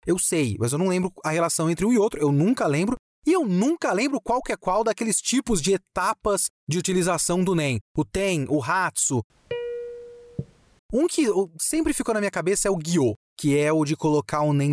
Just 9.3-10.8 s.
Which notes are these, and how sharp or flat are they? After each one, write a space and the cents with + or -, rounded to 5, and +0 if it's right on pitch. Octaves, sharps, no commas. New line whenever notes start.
A#4 +45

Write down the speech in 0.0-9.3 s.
Eu sei, mas eu não lembro a relação entre um e outro. Eu nunca lembro. E eu nunca lembro qual que é qual daqueles tipos de etapas de utilização do NEM. O TEN, o Hatsu.